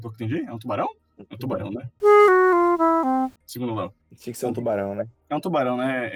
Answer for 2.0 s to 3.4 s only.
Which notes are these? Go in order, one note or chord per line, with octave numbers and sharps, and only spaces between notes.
G#4
F#4
F4
E4
C4